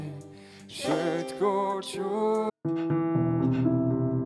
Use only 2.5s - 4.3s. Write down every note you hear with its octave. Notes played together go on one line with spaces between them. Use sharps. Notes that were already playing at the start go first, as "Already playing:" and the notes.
E3
E3
E1
C3
E4
C3